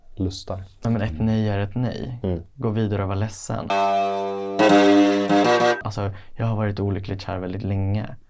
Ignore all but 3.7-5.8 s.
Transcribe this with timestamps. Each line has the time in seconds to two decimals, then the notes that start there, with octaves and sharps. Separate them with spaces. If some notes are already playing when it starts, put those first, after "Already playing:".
Already playing: G2
4.59 G#2
4.69 G2
5.29 G2
5.44 A#2
5.60 A#2